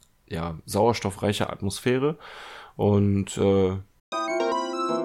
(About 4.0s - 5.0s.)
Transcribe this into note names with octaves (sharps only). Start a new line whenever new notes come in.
E4 C#5 G5 D#6
E4 F4 C#7
C4 A#4
B5
E6
E3 A#3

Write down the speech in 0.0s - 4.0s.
ja sauerstoffreiche Atmosphäre. Und äh,